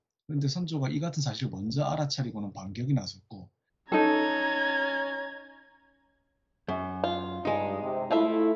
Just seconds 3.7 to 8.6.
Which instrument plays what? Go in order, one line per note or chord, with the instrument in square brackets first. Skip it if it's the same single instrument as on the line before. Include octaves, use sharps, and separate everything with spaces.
[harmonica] C#4 [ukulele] D#4 A4 [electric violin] A#5 G#6
[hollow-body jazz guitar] F#2
[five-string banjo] F4
[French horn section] G2 [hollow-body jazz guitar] G#3 D#4
[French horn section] C3
[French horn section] A3 E4 [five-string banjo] F4 A4 E5